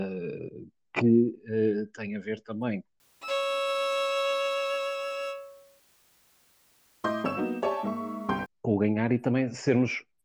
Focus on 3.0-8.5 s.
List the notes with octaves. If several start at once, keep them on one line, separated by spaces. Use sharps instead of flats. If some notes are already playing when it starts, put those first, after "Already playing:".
C#5 E6
A2 E4 D#5 C6 D6 G6
G1 C#5 E6 E7
F#3 A#3 B3 D#4
G4 C#5 D5 E5 G#5 A5
G#2 A#3 E5 C#6
G1 C2 G5 C6 G6